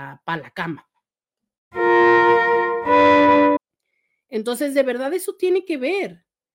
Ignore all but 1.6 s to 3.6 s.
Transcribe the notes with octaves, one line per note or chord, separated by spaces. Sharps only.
F4 A#4
D4 B4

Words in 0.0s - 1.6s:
pa, la cama.